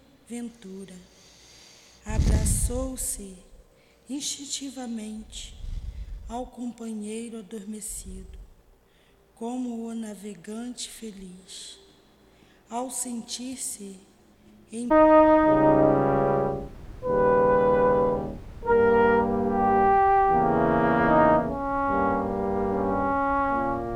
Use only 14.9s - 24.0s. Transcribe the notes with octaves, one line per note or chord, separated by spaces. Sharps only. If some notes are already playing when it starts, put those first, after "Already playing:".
Already playing: D#4
C#2 C#3 G3
D#2 C#3 G3 B4
G2 G3 A#3 A#4
G4
E2 C#3 E3 A#3
D#4
C#4
G2 G3 A#3
C#4
A#2 A#3